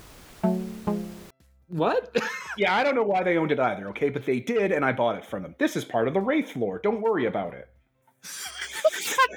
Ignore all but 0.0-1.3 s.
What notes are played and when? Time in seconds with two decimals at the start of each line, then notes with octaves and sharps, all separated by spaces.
0.43 F#3 A3
0.87 F3 G#3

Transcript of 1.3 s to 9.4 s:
What? Yeah, I don't know why they owned it either, okay? But they did, and I bought it from them. This is part of the Wraith lore. Don't worry about it.